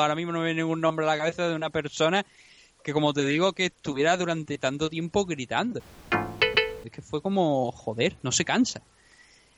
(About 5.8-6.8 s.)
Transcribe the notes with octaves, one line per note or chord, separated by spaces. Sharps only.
G#2 E3 A3 C#4 F4
A4 B4
A4 B4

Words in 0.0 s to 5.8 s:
Ahora mismo no me viene ningún nombre a la cabeza de una persona que, como te digo, que estuviera durante tanto tiempo gritando.